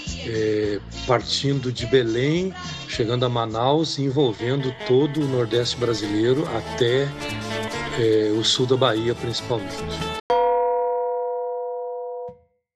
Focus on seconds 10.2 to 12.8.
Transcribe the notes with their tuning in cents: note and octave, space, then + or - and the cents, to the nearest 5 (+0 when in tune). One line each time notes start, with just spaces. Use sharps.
B4 +0 F5 +15 A#5 +35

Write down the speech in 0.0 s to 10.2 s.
é, partindo de Belém, chegando a Manaus e envolvendo todo o Nordeste brasileiro até é, o sul da Bahia, principalmente.